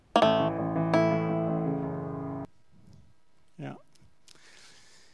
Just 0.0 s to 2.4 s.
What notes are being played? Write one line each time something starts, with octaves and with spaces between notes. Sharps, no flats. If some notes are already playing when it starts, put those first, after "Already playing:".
A#3
A1 A3
E3
A1
E3
A2 E4
A2
A2
A1
C#3
F#2